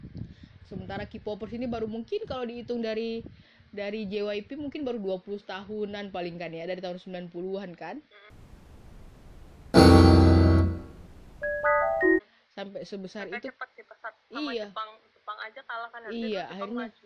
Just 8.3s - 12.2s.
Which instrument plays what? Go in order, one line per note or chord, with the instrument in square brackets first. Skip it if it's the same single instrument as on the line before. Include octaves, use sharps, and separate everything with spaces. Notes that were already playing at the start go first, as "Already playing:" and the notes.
[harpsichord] C2 F2 B2 D#3 F#3
[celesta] D5 G#6
D5 A5 D#6 F#6 G#6 B6
E5 G5
E4 F#4 A#6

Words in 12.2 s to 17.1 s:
Sampai sebesar sampai itu. cepat sih pesat sama iya. Jepang. Jepang aja kalah kan iya akhirnya